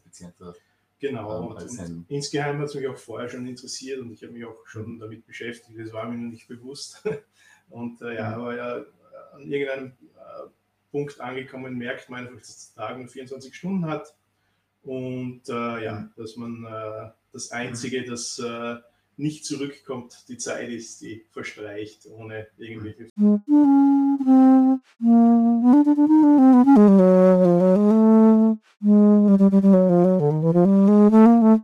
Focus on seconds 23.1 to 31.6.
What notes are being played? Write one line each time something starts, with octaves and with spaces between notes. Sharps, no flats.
G#3
D4
C#4
C#4
C4
A#3
B3
D4
D4
D4
D#4
D4
C4
B3
C#4
G#3
G3
F#3
F3
F#3
G#3
A3
G#3
G3
G3
G3
G3
F#3
F3
F#3
D3
D#3
E3
F3
G3
G#3
A3
A#3
A3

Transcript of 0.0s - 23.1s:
effizienter Genau, ähm, und, und insgeheim hat es mich auch vorher schon interessiert und ich habe mich auch schon damit beschäftigt, das war mir noch nicht bewusst. Und äh, ja, aber ja, an irgendeinem äh, Punkt angekommen, merkt man einfach, dass der Tag nur 24 Stunden hat und äh, ja, mhm. dass man äh, das Einzige, das äh, nicht zurückkommt, die Zeit ist, die verstreicht, ohne irgendwelche mhm.